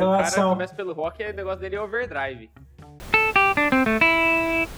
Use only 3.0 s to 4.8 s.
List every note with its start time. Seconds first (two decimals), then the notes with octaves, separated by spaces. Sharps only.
3.14 A4
3.36 G4
3.57 D4
3.72 C4
3.86 A3
4.01 E4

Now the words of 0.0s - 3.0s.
O relação- cara começa pelo rock e o negócio dele é overdrive.